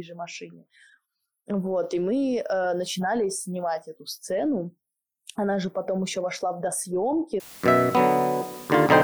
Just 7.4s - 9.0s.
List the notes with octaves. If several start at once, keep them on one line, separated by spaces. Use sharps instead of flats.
F#2 B2 E5
D3 F#3 B3
D#2 D3 F4
B1 D3 D#4 C5 G5